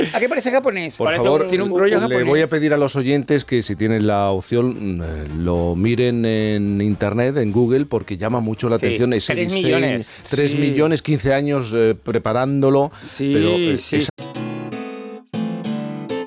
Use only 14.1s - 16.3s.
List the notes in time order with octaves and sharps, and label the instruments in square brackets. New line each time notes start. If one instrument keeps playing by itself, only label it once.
[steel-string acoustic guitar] C#3 B3 E4
B2 D#3 A3 C#4 F4 F#4
G#3 A3 B3 C4
E3 F3 G3 A3 C4
D3 E3 G3 A3 B3 D4
F2 C4 D4 F4 A4 A#5